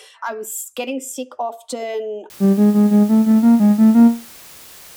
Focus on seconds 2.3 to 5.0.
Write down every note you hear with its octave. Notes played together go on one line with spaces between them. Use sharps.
G3
G#3
G#3
G#3
A3
A3
A#3
G#3
A3
A#3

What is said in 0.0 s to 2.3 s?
I was getting sick often.